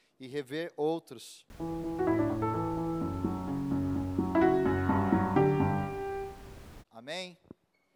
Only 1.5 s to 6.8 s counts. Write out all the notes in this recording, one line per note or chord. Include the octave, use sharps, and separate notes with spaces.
E3
E3
F#4
A2 E4
D4
A2
A4
E3 A4
E3
F#2
F#3
C#3
F#2
F#2
F#3
E4
C#3 F#4
F#2
G2
F#3
D3 G4
G2